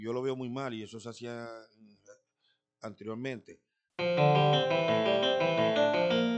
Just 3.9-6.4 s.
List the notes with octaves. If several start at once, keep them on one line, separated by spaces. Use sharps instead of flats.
F3
D3
G3
C4
E3
A2
G3
C4
E3
A2
D4
F3
A#3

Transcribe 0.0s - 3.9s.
yo lo veo muy mal y eso se hacía anteriormente.